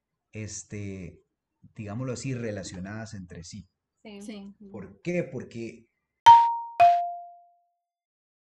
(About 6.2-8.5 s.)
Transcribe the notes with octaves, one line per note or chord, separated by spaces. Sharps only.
A#5
F5